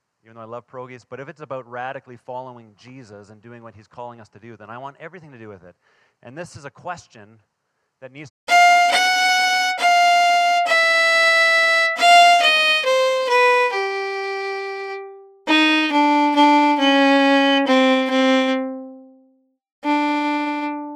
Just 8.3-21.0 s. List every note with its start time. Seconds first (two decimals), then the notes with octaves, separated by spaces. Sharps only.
8.48 F5
8.91 F#5
9.79 F5
10.67 E5
11.97 F5
12.42 D#5
12.85 C5
13.29 B4
13.73 G4
15.47 D#4
15.92 D4
16.35 D4
16.79 C#4
17.67 C4
18.10 C4
19.85 D4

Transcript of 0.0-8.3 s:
even though I love pierogies. But if it's about radically following Jesus and doing what he's calling us to do, then I want everything to do with it. And this is a question that needs